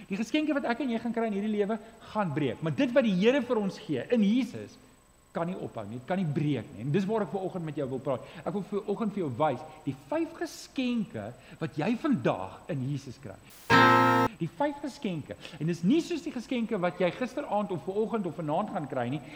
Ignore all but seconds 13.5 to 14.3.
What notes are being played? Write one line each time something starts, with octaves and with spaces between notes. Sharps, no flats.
A#2 F3 C4 A#4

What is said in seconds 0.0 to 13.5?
Die geskenke wat ek en jy gaan kry in hierdie lewe gaan breek, maar dit wat die Here vir ons gee in Jesus kan nie ophou nie. Dit kan nie breek nie. En dis waar ek ver oggend met jou wil praat. Ek wil ver oggend vir jou wys die vyf geskenke wat jy vandag in Jesus kry.